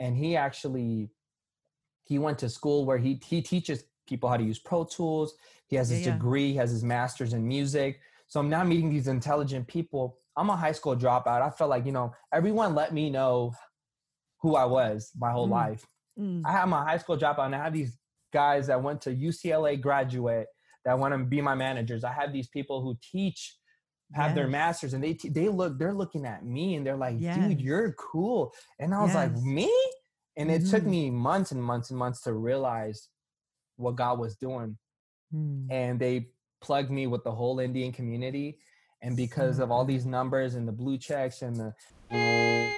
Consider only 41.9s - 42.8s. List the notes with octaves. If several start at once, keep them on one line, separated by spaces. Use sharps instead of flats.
A#2 G#4 C7